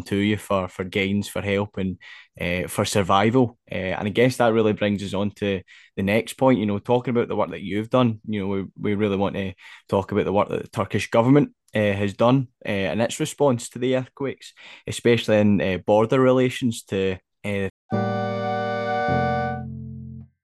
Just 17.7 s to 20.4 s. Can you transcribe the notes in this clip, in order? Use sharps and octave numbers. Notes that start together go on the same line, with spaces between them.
A2 G3 A#3 G4 D5 F#5
F2 C3 A3